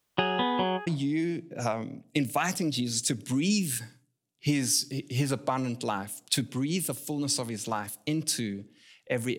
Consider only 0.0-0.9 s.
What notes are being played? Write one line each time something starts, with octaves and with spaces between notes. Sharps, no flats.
F#3 G#4
B3
F#3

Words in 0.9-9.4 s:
you um, inviting Jesus to breathe his, his abundant life, to breathe the fullness of his life into every